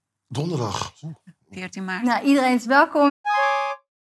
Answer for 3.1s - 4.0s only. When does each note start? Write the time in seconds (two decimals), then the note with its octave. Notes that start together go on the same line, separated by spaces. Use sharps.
3.26 G#5
3.30 D#6
3.34 C6
3.38 C#5
3.42 D6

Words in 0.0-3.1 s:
Donderdag. 14 maart. Nou, iedereen is welkom.